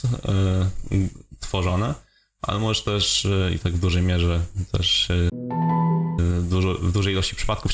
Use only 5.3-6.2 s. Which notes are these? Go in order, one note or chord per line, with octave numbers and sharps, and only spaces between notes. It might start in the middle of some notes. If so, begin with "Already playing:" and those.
B2
E2 A5
A5
E2 B5
G3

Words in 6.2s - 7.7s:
dużo, w dużej ilości przypadków